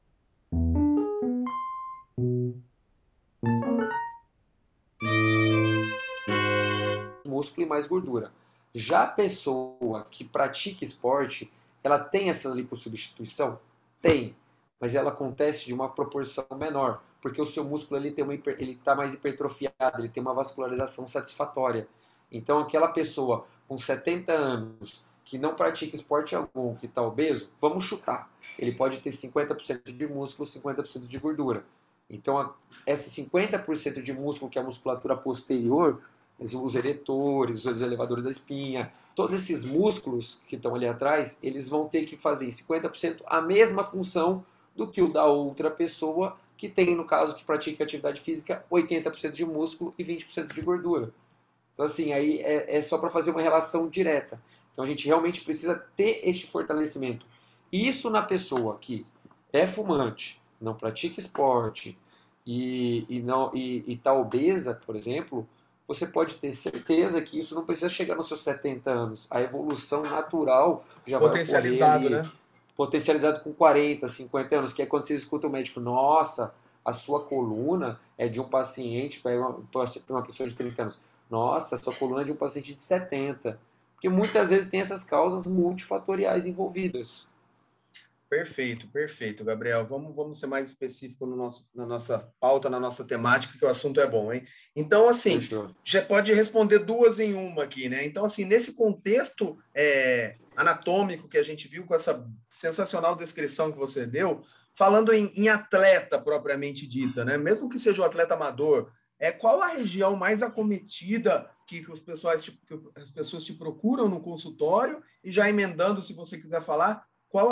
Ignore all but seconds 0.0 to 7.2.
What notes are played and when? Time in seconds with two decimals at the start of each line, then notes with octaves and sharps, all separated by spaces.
0.52 E2
0.75 D4
0.97 G#4
1.22 B3
1.47 C6
2.18 B2
3.43 A#2 A5
3.62 A#3 C4 C#5
3.79 A4 F#6
3.91 A#5
5.02 A2 D#5 D6
5.53 C5
6.28 G#2 F#4 C5